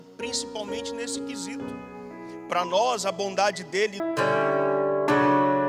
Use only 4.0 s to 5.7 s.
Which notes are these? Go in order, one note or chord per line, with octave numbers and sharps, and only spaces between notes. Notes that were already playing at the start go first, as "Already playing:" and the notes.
Already playing: E4
D3 G3 C#4
C#3 F#3 A3 D4